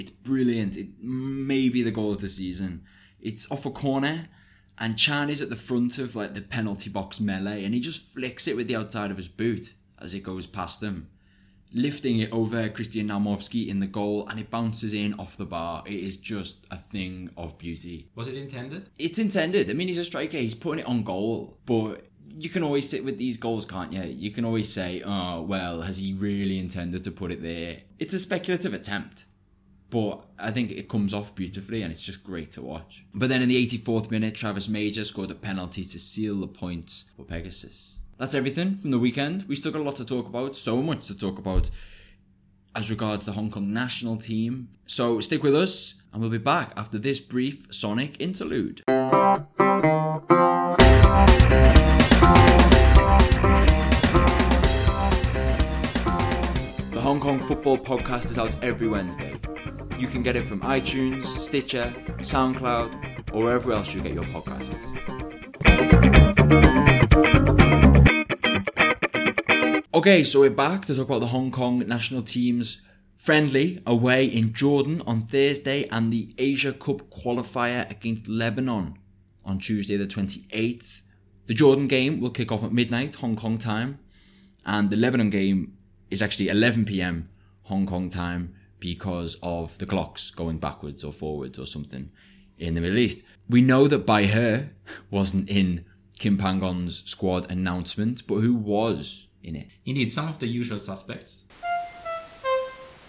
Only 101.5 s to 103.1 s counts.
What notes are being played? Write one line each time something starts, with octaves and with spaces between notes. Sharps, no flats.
F5
E5
C5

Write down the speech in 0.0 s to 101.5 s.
It's brilliant. It may be the goal of the season. It's off a corner, and Chan is at the front of like the penalty box melee, and he just flicks it with the outside of his boot as it goes past him. Lifting it over Christian Naumovsky in the goal, and it bounces in off the bar. It is just a thing of beauty Was it intended? it's intended. I mean, he's a striker. He's putting it on goal, but you can always sit with these goals, can't you? You can always say, "Oh, well, has he really intended to put it there?" It's a speculative attempt, but I think it comes off beautifully, and it's just great to watch. But then in the 84th minute, Travis Major scored a penalty to seal the points for Pegasus. That's everything from the weekend. We still got a lot to talk about. So much to talk about as regards the Hong Kong national team. So stick with us, and we'll be back after this brief Sonic interlude. Hong Kong Football Podcast is out every Wednesday. You can get it from iTunes, Stitcher, SoundCloud, or wherever else you get your podcasts. Okay, so we're back to talk about the Hong Kong national team's friendly away in Jordan on Thursday and the Asia Cup qualifier against Lebanon on Tuesday the 28th. The Jordan game will kick off at midnight Hong Kong time and the Lebanon game is actually 11 p.m. Hong Kong time because of the clocks going backwards or forwards or something in the Middle East. We know that Bai He wasn't in Kim Pan-gon's squad announcement, but who was in it? Indeed, some of the usual suspects.